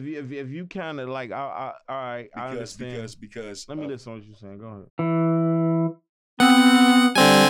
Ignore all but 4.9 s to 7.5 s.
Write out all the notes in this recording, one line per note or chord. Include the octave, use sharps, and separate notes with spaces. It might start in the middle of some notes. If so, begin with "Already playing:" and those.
E3
B3 C4 F#5
D3 G3 C4 G#5